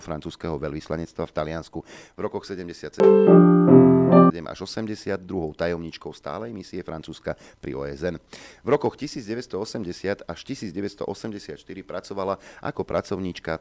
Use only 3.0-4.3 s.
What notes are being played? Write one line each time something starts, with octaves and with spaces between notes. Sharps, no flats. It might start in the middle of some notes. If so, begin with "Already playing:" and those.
Already playing: G3 A4 C5
F3 D4 G4
F2 C3 F3
F3 C4 G4 D5